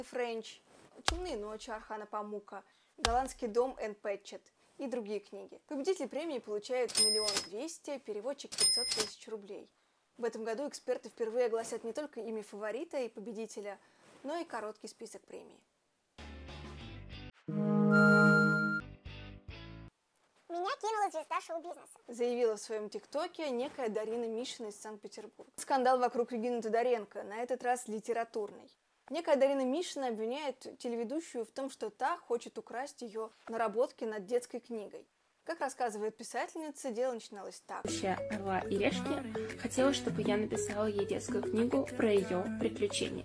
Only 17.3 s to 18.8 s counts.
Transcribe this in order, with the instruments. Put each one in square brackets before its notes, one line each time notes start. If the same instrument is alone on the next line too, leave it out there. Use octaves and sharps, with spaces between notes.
[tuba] D#3 [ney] G#3
[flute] F6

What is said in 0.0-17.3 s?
Френч, «Чумные ночи» Архана Памука, «Голландский дом» Энн Пэтчет и другие книги. Победитель премии получает миллион двести, переводчик 500 тысяч рублей. В этом году эксперты впервые огласят не только имя фаворита и победителя, но и короткий список премии.